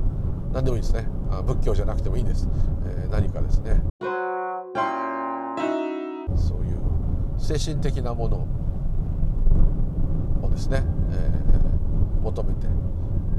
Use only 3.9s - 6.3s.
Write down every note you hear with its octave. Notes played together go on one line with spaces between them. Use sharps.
F#3 F#4 B4 C5
A#2 C#4 E4 G5 C6
D#4 E4 F#4 E5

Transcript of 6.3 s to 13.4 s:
そういう精神的なものをですね、えー、求めて。